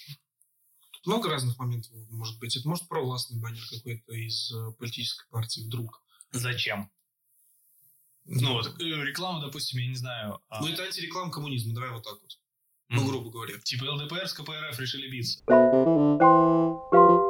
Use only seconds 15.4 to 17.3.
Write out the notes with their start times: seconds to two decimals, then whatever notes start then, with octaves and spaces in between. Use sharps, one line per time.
15.48 B2 A4 C5 E5 B5
15.72 C3
15.85 E3
15.96 D3
16.20 E3 C5 G5 C6
16.92 F3 G4 B4 F5 C6
17.08 F3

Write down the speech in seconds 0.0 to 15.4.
тут много разных моментов может быть. Это может провластный баннер какой-то из э, политической партии вдруг. зачем? Ну, вот, э, реклама, допустим, я не знаю. а, Ну, это антиреклама коммунизма, давай вот так вот. Ну, грубо говоря. Типа ЛДПР с КПРФ решили биться.